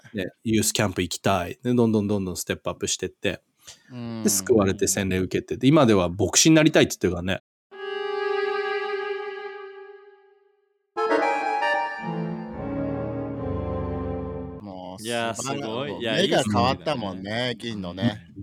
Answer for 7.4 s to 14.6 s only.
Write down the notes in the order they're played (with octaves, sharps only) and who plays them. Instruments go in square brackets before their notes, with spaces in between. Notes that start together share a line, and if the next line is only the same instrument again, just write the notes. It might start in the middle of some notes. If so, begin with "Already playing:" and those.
[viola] G4 G#4
[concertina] F4 A4 G#5
D4 D#4 A4 A#4 C#5 E5
G5 G#5
G#5
D5 G5 A#5
[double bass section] E3 F3 A3
A#1 D#2 D3 D#3 G#3 C#4
C#2 F#2 D3 C4